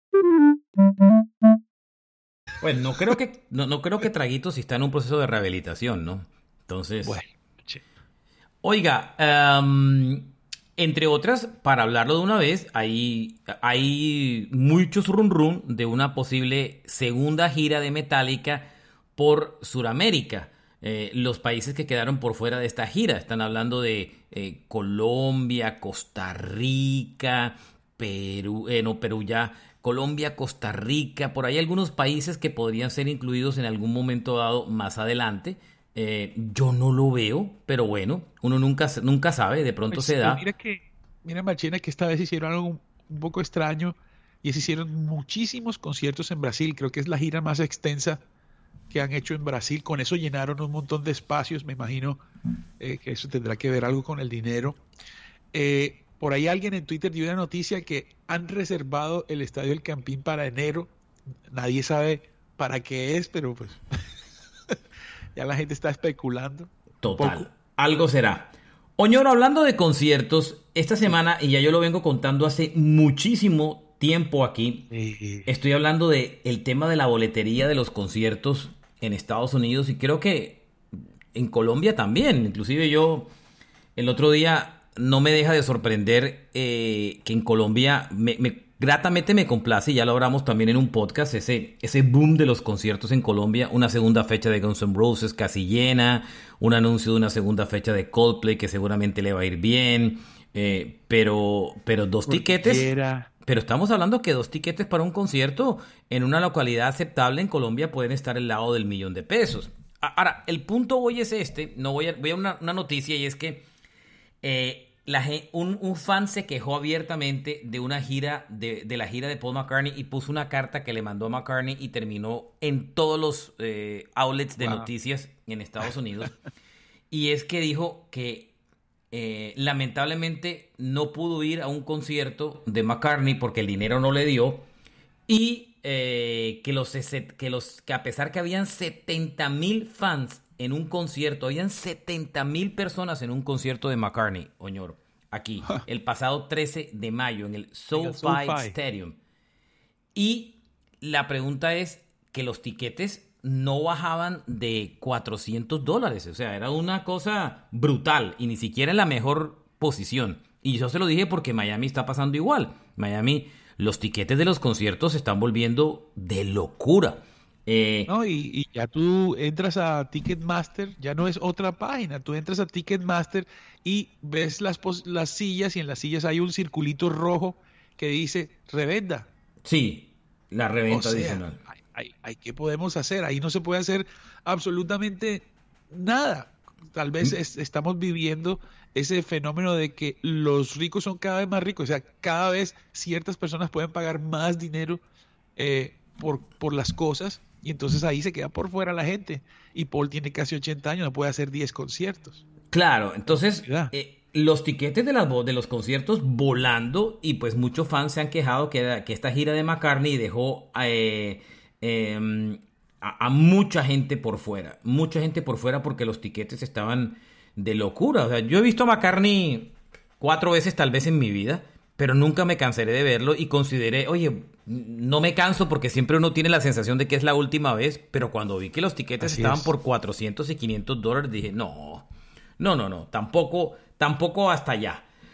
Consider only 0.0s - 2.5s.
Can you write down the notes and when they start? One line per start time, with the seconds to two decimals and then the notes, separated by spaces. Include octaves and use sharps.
0.14 G4
0.23 F4
0.31 E4
0.39 D4
0.78 G3
1.00 G3
1.10 A3
1.43 A3